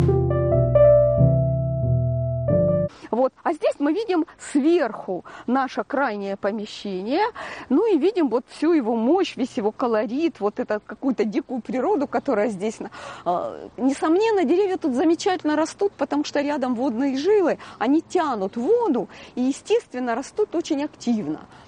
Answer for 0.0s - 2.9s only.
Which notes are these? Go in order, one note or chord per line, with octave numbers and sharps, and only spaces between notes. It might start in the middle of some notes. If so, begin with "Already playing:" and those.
Already playing: E2 C3 E3 F4
G4
D5
B1 B2 E5
D5
E5
D2 C3 E3
E2 B2
A1 G2 D3 F3 D5
D5